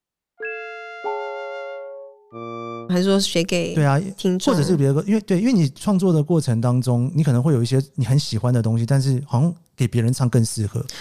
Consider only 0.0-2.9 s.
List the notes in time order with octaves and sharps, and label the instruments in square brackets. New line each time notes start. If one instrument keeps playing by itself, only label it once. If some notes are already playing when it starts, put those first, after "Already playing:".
[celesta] A4 G#6 E7 [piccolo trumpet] F5
[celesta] G#4 G5 A5 [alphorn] C#5
[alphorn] A#2 [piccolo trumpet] D6